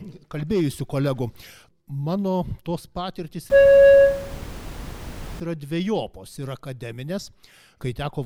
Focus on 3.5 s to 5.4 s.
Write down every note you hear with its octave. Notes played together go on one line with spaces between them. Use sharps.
C#5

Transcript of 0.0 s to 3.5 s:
kalbėjusių kolegų. Mano tos patirtis